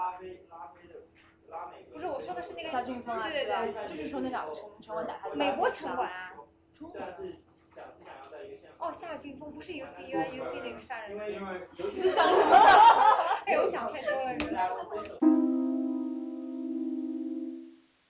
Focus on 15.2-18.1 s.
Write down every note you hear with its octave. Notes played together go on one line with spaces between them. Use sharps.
C4 D#4 E4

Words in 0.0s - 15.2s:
拉菲拉菲的拉美。不是，我说的是那个夏俊峰啊，对对对，就是说那两个城城管打他。美国城管啊。虽然是 想是想要在一个现哦，夏俊峰不是 U C U I U C 那个杀人。因为因为你想什么？哎，我想太多了。